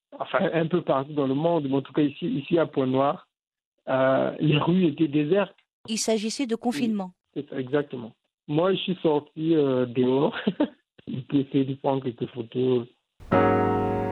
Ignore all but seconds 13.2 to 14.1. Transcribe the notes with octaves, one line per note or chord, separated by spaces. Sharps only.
G#2 F#3 A#3 C#4 G#4